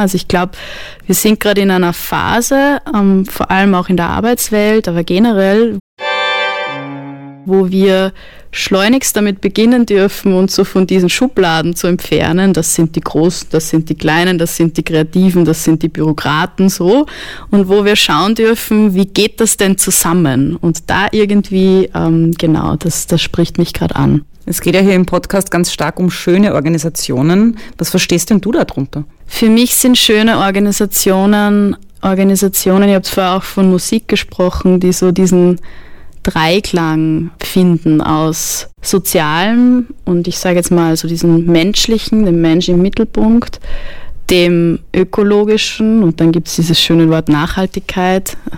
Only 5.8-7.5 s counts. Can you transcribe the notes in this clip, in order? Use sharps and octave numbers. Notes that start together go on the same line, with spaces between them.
G4 B4 C5 D5 G5 A5
C#3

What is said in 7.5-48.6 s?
wo wir schleunigst damit beginnen dürfen, uns so von diesen Schubladen zu entfernen. Das sind die Großen, das sind die Kleinen, das sind die Kreativen, das sind die Bürokraten so. Und wo wir schauen dürfen, wie geht das denn zusammen? Und da irgendwie, ähm, genau, das, das spricht mich gerade an. Es geht ja hier im Podcast ganz stark um schöne Organisationen. Was verstehst denn du darunter? Für mich sind schöne Organisationen Organisationen, ihr habt vorher auch von Musik gesprochen, die so diesen Dreiklang finden aus sozialem und ich sage jetzt mal so diesen menschlichen, dem Menschen im Mittelpunkt, dem ökologischen und dann gibt es dieses schöne Wort Nachhaltigkeit,